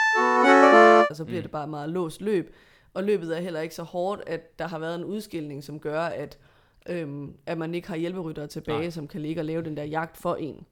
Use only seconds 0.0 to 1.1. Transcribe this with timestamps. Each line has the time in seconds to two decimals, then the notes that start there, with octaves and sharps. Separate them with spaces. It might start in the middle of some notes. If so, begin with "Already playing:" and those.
Already playing: A5
0.15 B3 F#4 A4
0.43 C#4 F#4 A4 F#5
0.62 D5
0.72 A3 F4 A4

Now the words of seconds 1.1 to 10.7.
at så bliver mm. det bare meget låst løb. Og løbet er heller ikke så hårdt, at der har været en udskilning, som gør, at øhm, at man ikke har hjælperyttere tilbage, Nej. som kan ligge og lave den der jagt for en.